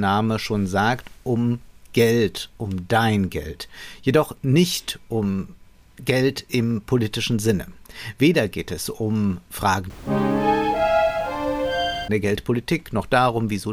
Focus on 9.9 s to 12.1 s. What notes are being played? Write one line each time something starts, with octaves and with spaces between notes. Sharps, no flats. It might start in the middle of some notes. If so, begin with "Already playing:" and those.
C#3 G#3 C#4 D#4 G4
D#4 A4 G#5
E5 F5 G#5
D4 C5
F5 G6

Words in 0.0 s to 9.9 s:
Name schon sagt, um Geld, um dein Geld, jedoch nicht um Geld im politischen Sinne. Weder geht es um Fragen